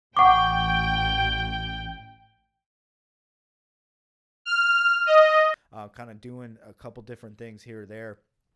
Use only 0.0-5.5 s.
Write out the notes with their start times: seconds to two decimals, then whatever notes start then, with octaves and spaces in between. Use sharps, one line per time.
0.17 A1 F#5 G5 C#6 D6
4.45 F6
5.06 D#5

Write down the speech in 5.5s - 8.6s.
uh, kind of doing a couple different things here or there